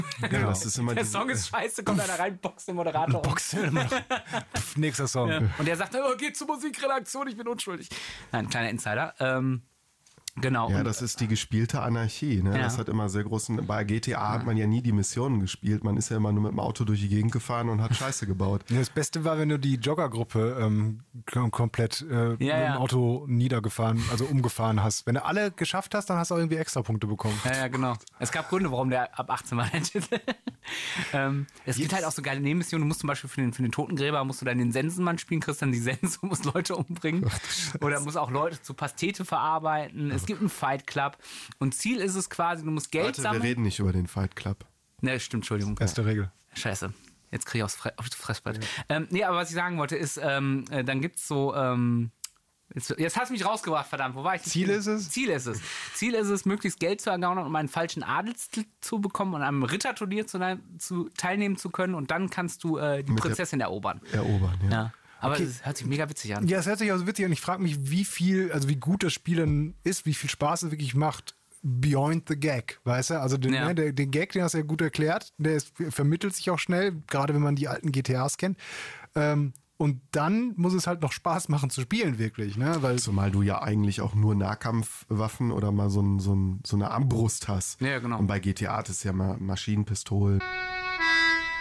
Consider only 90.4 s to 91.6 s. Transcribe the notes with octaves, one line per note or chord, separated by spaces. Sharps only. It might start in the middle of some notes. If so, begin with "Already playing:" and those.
Already playing: F#4
E4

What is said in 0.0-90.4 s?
Ja, das ist immer der Song ist scheiße, kommt einer rein, boxt den Moderator um. Box Pff, Nächster Song. Ja. Und der sagt, oh, geht zur Musikredaktion, ich bin unschuldig. Nein, kleiner Insider. Ähm, genau. Ja, das ist die gespielte Anarchie. Ne? Ja. Das hat immer sehr großen. Bei GTA hat man ja nie die Missionen gespielt. Man ist ja immer nur mit dem Auto durch die Gegend gefahren und hat Scheiße gebaut. Das Beste war, wenn du die Joggergruppe ähm, kom- komplett äh, mit Ja, ja. dem Auto niedergefahren, also umgefahren hast. Wenn du alle geschafft hast, dann hast du auch irgendwie extra Punkte bekommen. Ja, ja, genau. Es gab Gründe, warum der ab 18 war, ähm, es gibt halt auch so geile Nebenmissionen. Du musst zum Beispiel für den, für den Totengräber musst du dann den Sensenmann spielen, kriegst dann die Sense und musst Leute umbringen. Oder musst auch Leute zu Pastete verarbeiten. Es gibt einen Fight Club. Und Ziel ist es quasi, du musst Geld wir sammeln. reden nicht über den Fight Club. Ne, stimmt, Entschuldigung. Erste Regel. Scheiße. Jetzt kriege ich aufs, Fre aufs Fressbrett. Ähm, nee, aber was ich sagen wollte, ist, ähm, äh, dann gibt's so. Ähm, jetzt, jetzt hast du mich rausgebracht, verdammt. Wo war ich? Ziel ist es? Ziel ist es. Ziel ist es, möglichst Geld zu ergaunern, um einen falschen Adelstitel zu bekommen und an einem Ritterturnier zu, zu teilnehmen zu können. Und dann kannst du äh, die Mit Prinzessin erobern. Erobern, ja. Ja. Aber Okay. es hört sich mega witzig an. Ja, es hört sich also witzig an. Ich frage mich, wie viel, also wie gut das Spiel dann ist, wie viel Spaß es wirklich macht. Beyond the Gag, weißt du? Also den, Ja. ne, den Gag, den hast du ja gut erklärt, der ist, vermittelt sich auch schnell, gerade wenn man die alten GTAs kennt. Ähm, Und dann muss es halt noch Spaß machen zu spielen, wirklich. Ne? Weil Zumal du ja eigentlich auch nur Nahkampfwaffen oder mal so, ein, so, ein, so eine Armbrust hast. Ja, genau. Und bei GTA hat es ja mal Maschinenpistolen.